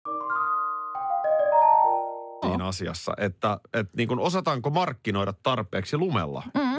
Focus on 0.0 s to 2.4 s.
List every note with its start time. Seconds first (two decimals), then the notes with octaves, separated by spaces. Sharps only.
0.05 D#4 A#4 D5 D6
0.21 C6
0.30 F6
0.35 D#6
0.95 G5
1.10 F5
1.24 D#5
1.39 D5
1.52 A#5
1.62 A5
1.73 G5
1.84 F4 A#4 D5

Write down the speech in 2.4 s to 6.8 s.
siinä asiassa, että, että niin kuin osataanko markkinoida tarpeeksi lumella, mm-hmm.